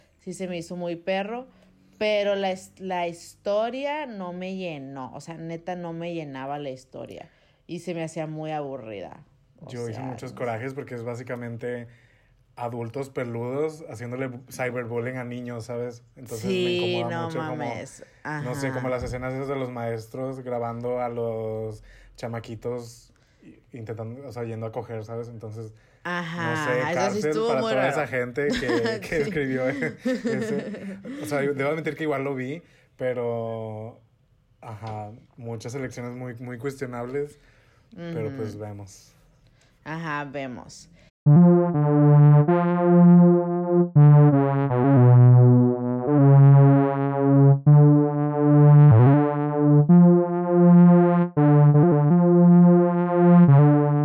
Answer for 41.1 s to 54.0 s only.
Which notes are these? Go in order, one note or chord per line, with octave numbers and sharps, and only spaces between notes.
D3
F3
D3
F3
D3
C#3
B2
C#3
B2
D3
C#3
D3
A2
B2
C#3
D3
F3
D3
D3
F3
D3
F3
C#3
D3